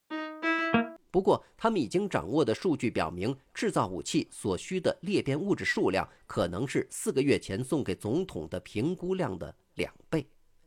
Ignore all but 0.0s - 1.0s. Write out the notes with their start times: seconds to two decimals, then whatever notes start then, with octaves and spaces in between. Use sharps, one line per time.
0.11 D#4
0.42 E4
0.74 A#3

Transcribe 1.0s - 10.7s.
不过，他们已经掌握的数据表明，制造武器所需的裂变物质数量可能是四个月前送给总统的评估量的两倍。